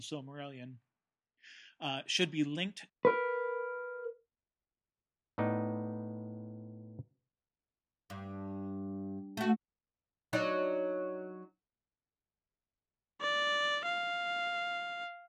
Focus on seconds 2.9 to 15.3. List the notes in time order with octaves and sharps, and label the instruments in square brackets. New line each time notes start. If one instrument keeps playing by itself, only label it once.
[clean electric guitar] A#4 B4
[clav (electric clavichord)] A2 B3 D#4 D5
[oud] G2
A3 F#4
F#3 D4 D#4
[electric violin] D5
F5